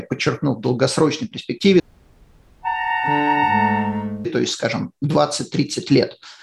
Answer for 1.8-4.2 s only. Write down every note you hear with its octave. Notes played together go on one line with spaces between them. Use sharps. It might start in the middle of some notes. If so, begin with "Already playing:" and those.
F#5 A5 A#5
D3
G#2 A3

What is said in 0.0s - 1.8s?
подчеркну, в долгосрочной перспективе,